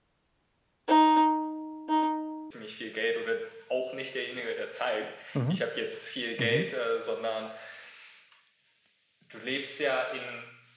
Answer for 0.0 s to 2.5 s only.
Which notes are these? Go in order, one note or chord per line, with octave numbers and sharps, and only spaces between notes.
D#4
D#4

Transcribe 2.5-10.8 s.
ziemlich viel Geld oder auch nicht derjenige, der zeigt, mhm. ich habe jetzt viel Geld, mhm. äh, sondern du lebst ja in